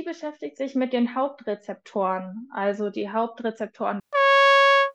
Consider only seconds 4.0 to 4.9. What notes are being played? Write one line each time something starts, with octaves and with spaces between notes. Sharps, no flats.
C#5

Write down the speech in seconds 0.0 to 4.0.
beschäftigt sich mit den Hauptrezeptoren, also die Hauptrezeptoren